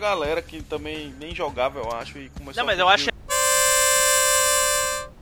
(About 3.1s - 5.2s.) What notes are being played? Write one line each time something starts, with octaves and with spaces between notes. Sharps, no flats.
C5 D5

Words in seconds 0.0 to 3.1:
galera que também nem jogava, eu acho, e começou Não, mas a eu acho que